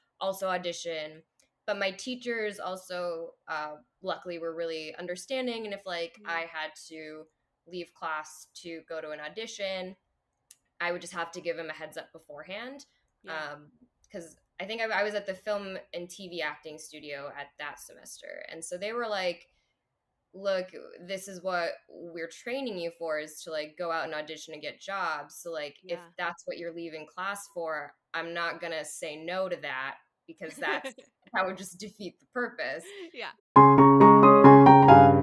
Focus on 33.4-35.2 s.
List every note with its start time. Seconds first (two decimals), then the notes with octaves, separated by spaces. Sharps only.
33.56 C#3 G#5 C6
33.78 C#3 A#5 C#6
34.00 G#3 A#5 C#6
34.23 C#4 C6 D#6
34.44 C#3 G#5 C6
34.66 C#3 G5 A#5
34.82 A#5
34.88 G2 F5 G#5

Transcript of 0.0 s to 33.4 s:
also audition. But my teachers also, uh, luckily, were really understanding. And if like Mhm. I had to leave class to go to an audition, I would just have to give him a heads up beforehand. Yeah. Um, because I think I, I was at the film and TV acting studio at that semester, and so they were like, "Look, this is what we're training you for is to like go out and audition and get jobs. So like, if that's what you're leaving class for, I'm not gonna say no to that because that's that would just defeat the purpose." yeah.